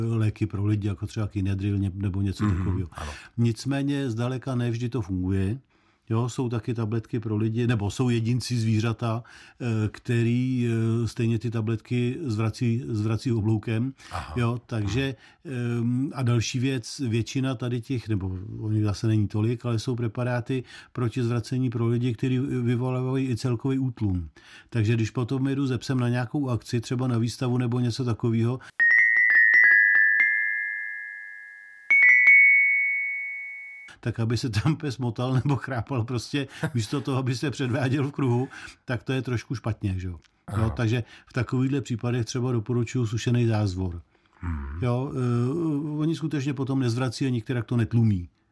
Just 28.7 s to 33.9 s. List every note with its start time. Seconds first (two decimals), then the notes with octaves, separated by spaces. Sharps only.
28.80 A#6
28.91 B6
28.98 C7
29.17 B6
29.30 A6
29.35 A#6
29.54 B6
29.64 G#6
29.71 A6
29.95 A6
30.20 C7
31.90 C#7
32.03 B6
32.09 C7
32.27 C#7